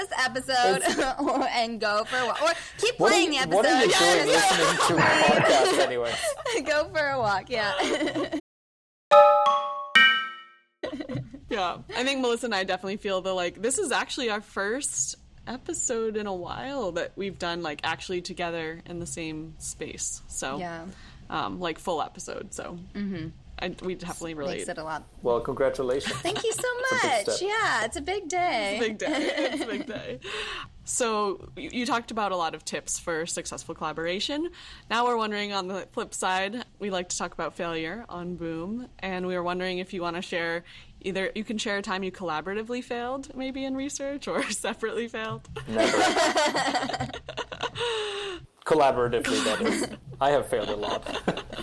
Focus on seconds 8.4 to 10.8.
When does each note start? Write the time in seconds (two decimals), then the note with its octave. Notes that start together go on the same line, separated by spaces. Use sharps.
9.11 D5 G#5 D#6 E6
9.46 C#6
9.95 E6 G6 A#6 C#7 D7 F#7